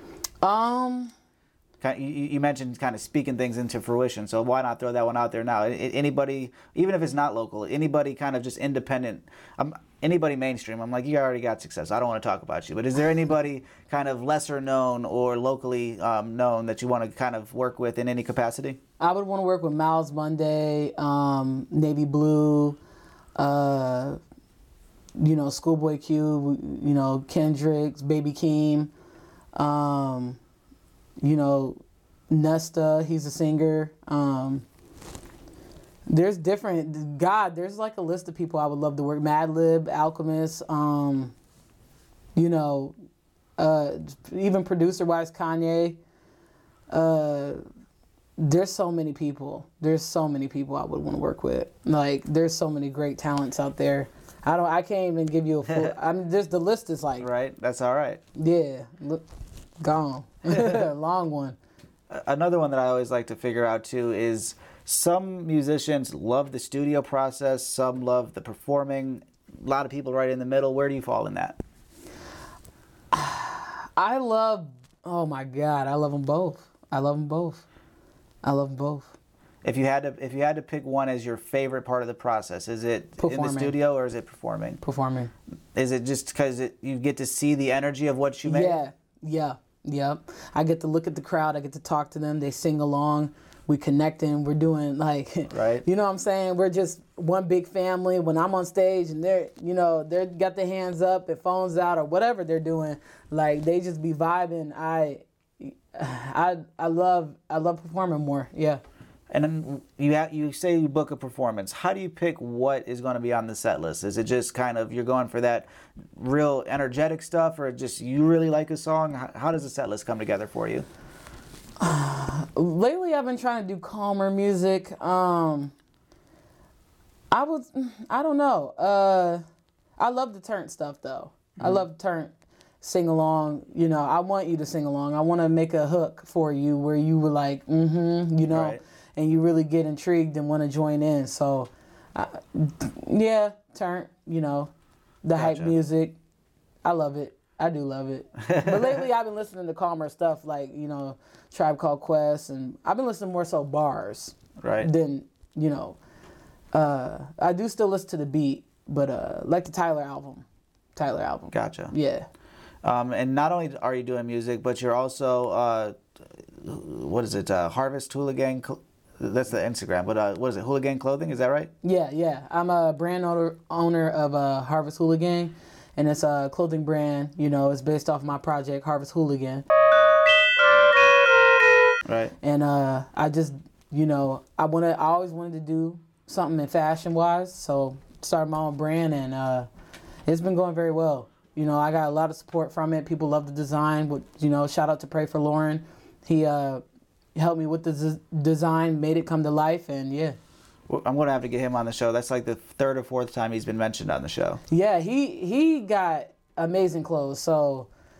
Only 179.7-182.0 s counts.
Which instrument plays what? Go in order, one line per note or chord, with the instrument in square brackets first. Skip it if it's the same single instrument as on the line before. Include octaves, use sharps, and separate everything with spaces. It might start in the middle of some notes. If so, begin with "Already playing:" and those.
Already playing: [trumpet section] C#5 D#5
[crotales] F#6
B6 E7 G7
[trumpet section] C5 D5 [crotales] F6
[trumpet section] B4 C#5 [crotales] A#6 D#7
[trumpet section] A#4 C5 [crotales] F6
[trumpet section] A4 B4 [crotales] A#6 D#7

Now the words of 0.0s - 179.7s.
Um. You, you mentioned kind of speaking things into fruition, so why not throw that one out there now? Anybody, even if it's not local, anybody kind of just independent. I'm anybody mainstream, I'm like, you already got success. I don't want to talk about you. But is there anybody kind of lesser known or locally um, known that you want to kind of work with in any capacity? I would want to work with Miles Monday, um, Navy Blue, uh, you know, Schoolboy Q, you know, Kendricks, Baby Keem, um, you know, Nesta, he's a singer. There's different God. There's like a list of people I would love to work. Madlib, Alchemist, um, you know, uh, even producer wise Kanye. Uh, there's so many people. There's so many people I would want to work with. Like there's so many great talents out there. I don't. I can't even give you a full. I mean, just the list is like Right. That's all right. yeah, look, gone. Long one. Another one that I always like to figure out too is some musicians love the studio process, some love the performing. A lot of people right in the middle. Where do you fall in that? I love. Oh my God, I love them both. I love them both. I love them both. If you had to, if you had to pick one as your favorite part of the process, is it in the studio or is it performing? Performing. Is it just because you get to see the energy of what you make? Yeah, yeah, yep. I get to look at the crowd. I get to talk to them. They sing along. We connecting. We're doing like, Right. You know what I'm saying? We're just one big family. When I'm on stage and they're, you know, they're got their hands up, their phones out, or whatever they're doing, like they just be vibing. I, I, I love, I love performing more. Yeah. And then you ha- you say you book a performance. How do you pick what is going to be on the set list? Is it just kind of you're going for that real energetic stuff, or just you really like a song? How, how does the set list come together for you? lately I've been trying to do calmer music. Um I was I don't know. Uh I love the turn stuff though. I love turn sing along, you know, I want you to sing along. I want to make a hook for you where you were like, "Mhm," you know, Right. and you really get intrigued and want to join in. So I, yeah, turn, you know, the hype music. I love it. I do love it. but lately I've been listening to calmer stuff like, you know, Tribe Called Quest and I've been listening more so bars Right. than, you know, uh I do still listen to the beat, but uh like the Tyler album. Tyler album. Gotcha. Yeah. Um, and not only are you doing music, but you're also uh, what is it? Uh, Harvest Hooligan. Cl- that's the Instagram. But uh, what is it? Hooligan Clothing. Is that right? Yeah, yeah. I'm a brand owner owner of uh, Harvest Hooligan, and it's a clothing brand. You know, it's based off my project Harvest Hooligan.